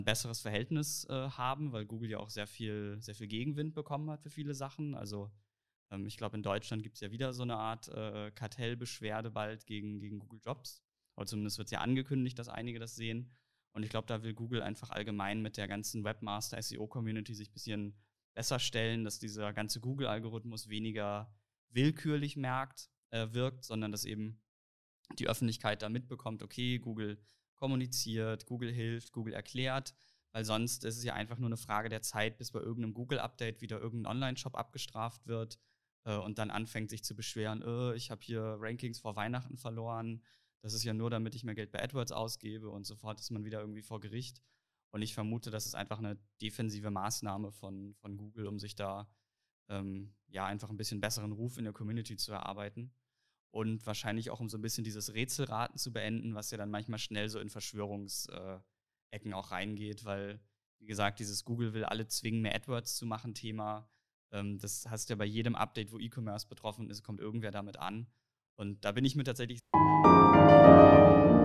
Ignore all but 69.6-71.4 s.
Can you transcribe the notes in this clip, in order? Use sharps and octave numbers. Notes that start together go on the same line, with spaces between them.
G#1 G#5 B5
F#2 F3 G#3 A#5 D6
G#1 D5 F5
D5
F#2 F3 G#3 D#5
D#5
D2 D5
D3 F3 A#3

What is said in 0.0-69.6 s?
ein besseres Verhältnis äh, haben, weil Google ja auch sehr viel, sehr viel Gegenwind bekommen hat für viele Sachen. Also ähm, ich glaube, in Deutschland gibt es ja wieder so eine Art äh, Kartellbeschwerde bald gegen, gegen Google Jobs. Oder zumindest wird es ja angekündigt, dass einige das sehen. Und ich glaube, da will Google einfach allgemein mit der ganzen Webmaster SEO-Community sich ein bisschen besser stellen, dass dieser ganze Google-Algorithmus weniger willkürlich merkt, äh, wirkt, sondern dass eben die Öffentlichkeit da mitbekommt, okay, Google kommuniziert, Google hilft, Google erklärt, weil sonst ist es ja einfach nur eine Frage der Zeit, bis bei irgendeinem Google-Update wieder irgendein Online-Shop abgestraft wird äh, und dann anfängt sich zu beschweren, äh, ich habe hier Rankings vor Weihnachten verloren, das ist ja nur, damit ich mehr Geld bei AdWords ausgebe und sofort ist man wieder irgendwie vor Gericht. Und ich vermute, das ist einfach eine defensive Maßnahme von, von Google, um sich da ähm, ja einfach ein bisschen besseren Ruf in der Community zu erarbeiten. Und wahrscheinlich auch, um so ein bisschen dieses Rätselraten zu beenden, was ja dann manchmal schnell so in Verschwörungsecken auch reingeht, weil, wie gesagt, dieses Google will alle zwingen, mehr AdWords zu machen, Thema ähm, das hast du ja bei jedem Update, wo E-Commerce betroffen ist, kommt irgendwer damit an. Und da bin ich mir tatsächlich